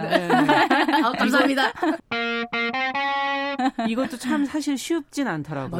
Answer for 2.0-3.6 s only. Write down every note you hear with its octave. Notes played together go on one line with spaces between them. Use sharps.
A#3
A#3
C4
C#4